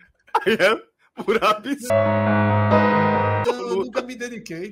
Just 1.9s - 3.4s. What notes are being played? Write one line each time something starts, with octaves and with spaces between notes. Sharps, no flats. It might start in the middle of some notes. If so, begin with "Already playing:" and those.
Already playing: G#2 C#5 E5
G#2
G#2
G#2
G#2 B4 D#5
D#3
G#2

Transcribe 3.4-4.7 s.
Não, eu nunca me dediquei.